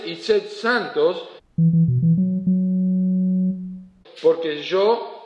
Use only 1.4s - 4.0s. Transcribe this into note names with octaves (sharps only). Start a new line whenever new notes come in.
E3
E3
B2
E3
F#3
F#3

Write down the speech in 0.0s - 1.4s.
y sed santos,